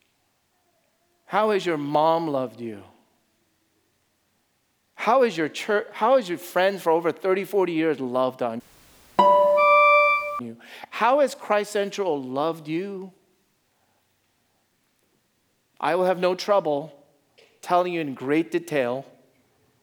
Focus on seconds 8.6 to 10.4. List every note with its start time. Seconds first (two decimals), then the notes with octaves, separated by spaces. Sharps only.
9.19 D5 B5
9.58 D6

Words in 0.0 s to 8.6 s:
How has your mom loved you? How has your church, how has your friends for over 30, 40 years loved on